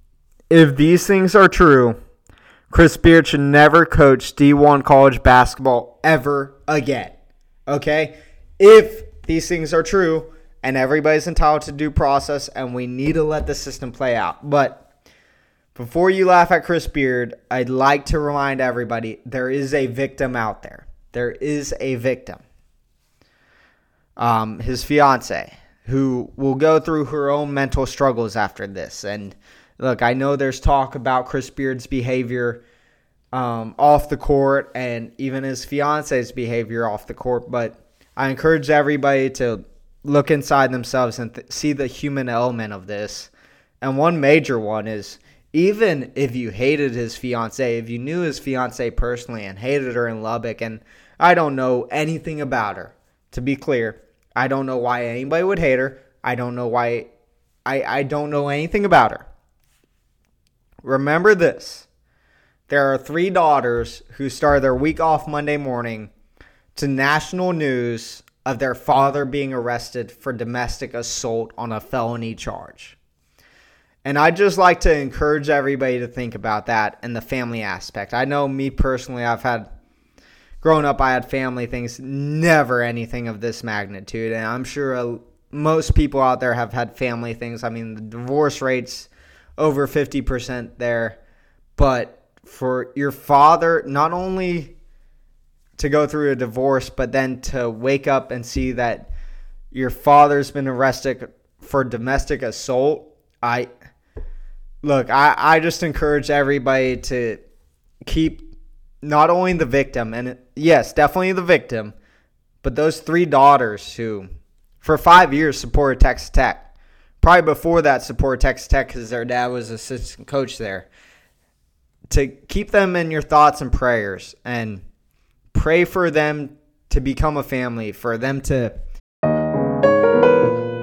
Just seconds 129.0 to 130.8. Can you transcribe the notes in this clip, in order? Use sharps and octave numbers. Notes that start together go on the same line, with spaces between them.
D#2 D#5
C#3 G#3 B3
G#2 C#5
A#4
E3 B3
B4
A#2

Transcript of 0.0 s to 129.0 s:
if these things are true, Chris Beard should never coach D1 college basketball ever again. Okay? If these things are true and everybody's entitled to due process and we need to let the system play out. But before you laugh at Chris Beard, I'd like to remind everybody there is a victim out there. There is a victim. Um, his fiance, who will go through her own mental struggles after this. And look, I know there's talk about Chris Beard's behavior um, off the court and even his fiance's behavior off the court, but I encourage everybody to look inside themselves and th- see the human element of this. And one major one is even if you hated his fiance, if you knew his fiance personally and hated her in Lubbock, and I don't know anything about her, to be clear, I don't know why anybody would hate her. I don't know why. I, I don't know anything about her. Remember this there are three daughters who start their week off Monday morning to national news of their father being arrested for domestic assault on a felony charge. And I'd just like to encourage everybody to think about that and the family aspect. I know me personally, I've had, growing up, I had family things, never anything of this magnitude. And I'm sure uh, most people out there have had family things. I mean, the divorce rates over 50% there. But for your father, not only to go through a divorce, but then to wake up and see that your father's been arrested for domestic assault. I look, I, I just encourage everybody to keep not only the victim, and yes, definitely the victim, but those three daughters who, for five years, supported Texas Tech probably before that support Texas Tech because their dad was assistant coach there. To keep them in your thoughts and prayers and pray for them to become a family, for them to